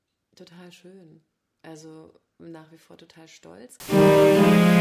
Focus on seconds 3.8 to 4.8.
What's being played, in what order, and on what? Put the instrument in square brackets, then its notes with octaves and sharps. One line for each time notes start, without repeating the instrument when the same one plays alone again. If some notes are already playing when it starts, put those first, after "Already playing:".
[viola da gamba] D#3 G3
F3 G#3